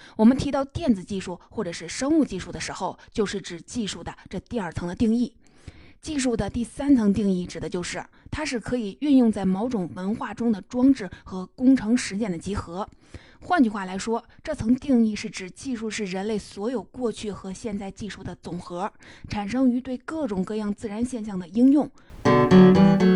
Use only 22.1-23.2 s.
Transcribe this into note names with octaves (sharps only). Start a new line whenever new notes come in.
B2 D3
D3 F#3
E3 G3
F#3 A3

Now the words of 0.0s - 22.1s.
我们提到电子技术或者是生物技术的时候，就是指技术的这第二层的定义。技术的第三层定义指的就是它是可以运用在某种文化中的装置和工程实践的集合。换句话来说，这层定义是指技术是人类所有过去和现在技术的总和，产生于对各种各样自然现象的应用。